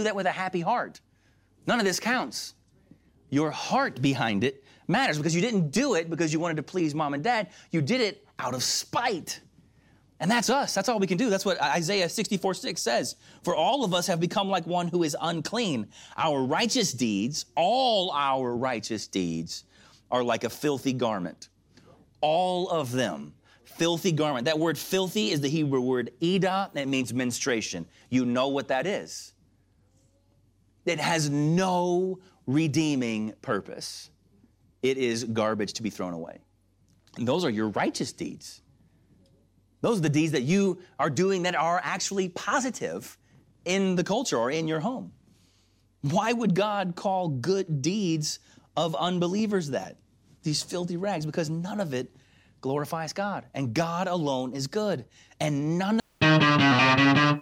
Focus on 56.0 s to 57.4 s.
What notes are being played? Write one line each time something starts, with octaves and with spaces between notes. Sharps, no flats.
D#3
D3
C#3
B2
C3
C#3
D3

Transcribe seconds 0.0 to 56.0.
that with a happy heart. None of this counts. Your heart behind it matters because you didn't do it because you wanted to please mom and dad. You did it out of spite. And that's us. That's all we can do. That's what Isaiah 64 6 says. For all of us have become like one who is unclean. Our righteous deeds, all our righteous deeds, are like a filthy garment. All of them. Filthy garment. That word filthy is the Hebrew word edah, it means menstruation. You know what that is. It has no redeeming purpose. It is garbage to be thrown away. And those are your righteous deeds. Those are the deeds that you are doing that are actually positive in the culture or in your home. Why would God call good deeds of unbelievers that? These filthy rags, because none of it glorifies God. And God alone is good. And none